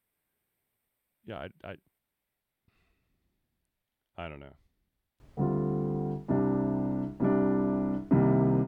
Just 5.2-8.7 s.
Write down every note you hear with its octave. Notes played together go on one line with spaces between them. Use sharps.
D2 D3 G3 C4 F4
C2 C3 G3 D4
C2 C3 G3 D4
C2 C3 D#3 G3 A#3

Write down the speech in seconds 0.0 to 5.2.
yeah, I, I, I don't know.